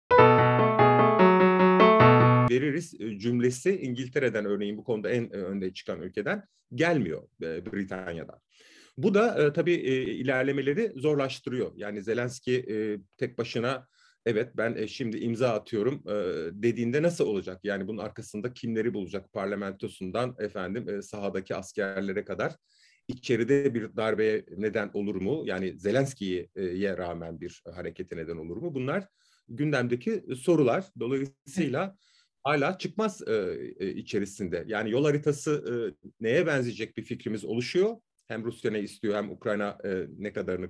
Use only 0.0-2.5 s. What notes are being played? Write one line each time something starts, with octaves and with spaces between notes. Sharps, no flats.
B4
B2 A4
B2
A3
B2 G#4
A3
F#3
F#3
F#3
A3
B2 A4
B2